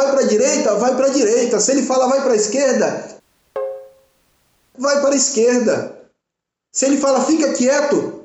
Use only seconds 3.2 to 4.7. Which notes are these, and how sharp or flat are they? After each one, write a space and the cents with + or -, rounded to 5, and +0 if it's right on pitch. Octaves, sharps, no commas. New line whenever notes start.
G#4 +15 C5 +35 F#5 +0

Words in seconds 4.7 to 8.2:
vai para a esquerda. Se ele fala fica quieto,